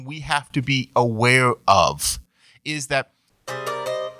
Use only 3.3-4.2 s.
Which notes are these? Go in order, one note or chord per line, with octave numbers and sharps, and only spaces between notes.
C3 G3 G#4 C5
A#4 D5
C5 D#5